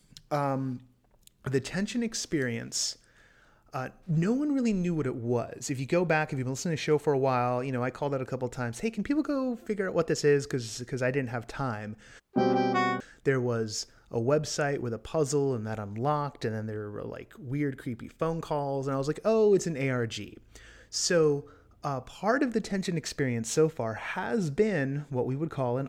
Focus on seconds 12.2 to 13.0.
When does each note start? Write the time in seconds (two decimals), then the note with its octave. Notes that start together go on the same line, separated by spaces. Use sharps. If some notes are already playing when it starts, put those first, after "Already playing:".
12.36 B2 G3 C4 G4
12.54 G4
12.74 F#4